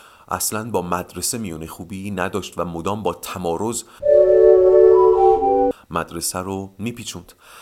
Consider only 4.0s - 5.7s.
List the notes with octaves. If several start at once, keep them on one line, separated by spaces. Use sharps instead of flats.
F#4 A4 C#5 D5
D5
C#5
D5
B5
G5
C#4 G4 B4 G5